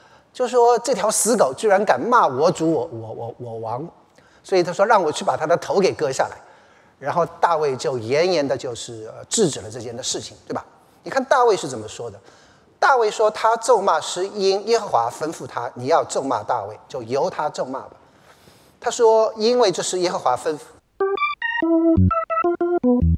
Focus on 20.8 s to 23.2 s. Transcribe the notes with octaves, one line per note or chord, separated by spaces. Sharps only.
G4
D6
A#5
E4
F#2
E5
E5
F4
F4
B3
E2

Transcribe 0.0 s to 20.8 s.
就说这条死狗居然敢骂我主我我我我王，所以他说让我去把他的头给割下来，然后大卫就严严的就是制止了这件的事情，对吧？你看大卫是怎么说的？大卫说他咒骂是因耶和华吩咐他，你要咒骂大卫，就由他咒骂吧。他说，因为这是耶和华吩